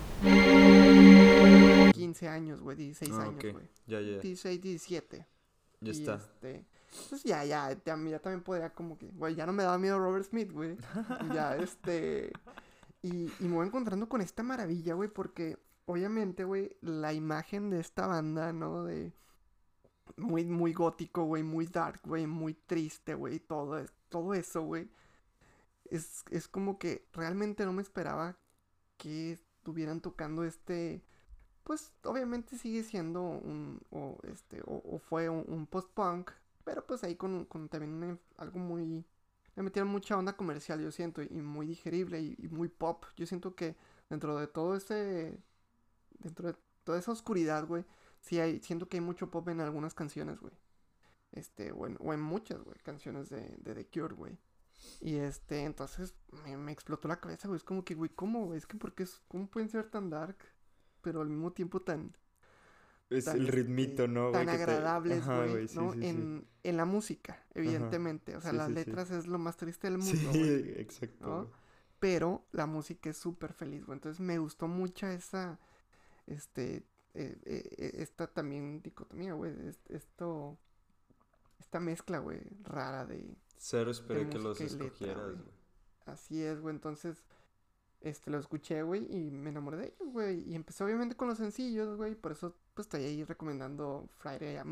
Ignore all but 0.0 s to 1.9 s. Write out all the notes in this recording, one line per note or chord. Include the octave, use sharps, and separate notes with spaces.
G3 C#4 A#4 C7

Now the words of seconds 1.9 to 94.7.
15 años, güey, 16 Ah, años, ok. güey. Ya, ya, 16, 17. ya Y, está. Este, pues ya, ya, ya, ya también podría como que, güey, ya no me daba miedo Robert Smith, güey. ya, este, y, y me voy encontrando con esta maravilla, güey, porque obviamente, güey, la imagen de esta banda, ¿no? De muy, muy gótico, güey, muy dark, güey, muy triste, güey, todo, todo eso, güey. Es, es como que realmente no me esperaba que estuvieran tocando este pues obviamente sigue siendo un o este o, fue un, un post-punk pero pues ahí con, con también algo muy le metieron mucha onda comercial yo siento y muy digerible y, y muy pop yo siento que dentro de todo ese dentro de toda esa oscuridad güey sí hay siento que hay mucho pop en algunas canciones güey este o en, o en muchas güey canciones de, de The Cure güey y este entonces me, me explotó la cabeza güey es como que güey cómo güey? es que porque es cómo pueden ser tan dark pero al mismo tiempo tan Es tan, el este, ritmito, ¿no, güey? tan que te- agradables, Ajá, güey, sí, ¿no? sí, sí. en, en la música, evidentemente. O sea, las letras es lo más triste del mundo, Sí, güey. exacto. ¿no? güey. Pero la música es súper feliz, güey. Entonces me gustó mucho esa, este, eh, eh, eh, esta también dicotomía, güey. es- Esto, esta mezcla, güey, rara de... Cero esperé que los escogieras, güey. Así es, güey, entonces, este, lo escuché, güey, y me enamoré de ellos, güey. Y empecé obviamente con los sencillos, güey, por eso, pues, estoy ahí recomendando Friday I'm